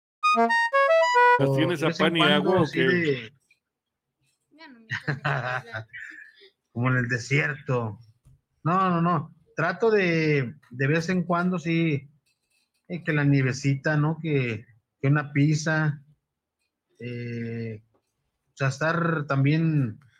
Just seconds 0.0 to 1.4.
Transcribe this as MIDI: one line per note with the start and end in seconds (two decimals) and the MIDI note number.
0.24 0.34 87
0.36 0.45 58
0.50 0.66 82
0.74 0.87 73
0.89 1.01 76
1.02 1.15 83
1.16 1.35 71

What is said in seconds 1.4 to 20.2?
¿Las tienes de a vez en pan y cuando, agua o qué? de- como en el desierto. No, no, no. Trato de, de vez en cuando, sí, eh, que la nievecita, ¿no? Que, que una pizza. eh, o sea, estar también